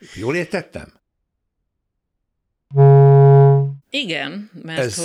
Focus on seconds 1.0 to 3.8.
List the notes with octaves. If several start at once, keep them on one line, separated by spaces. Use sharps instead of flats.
C#3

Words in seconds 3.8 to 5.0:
Igen, mert Ez...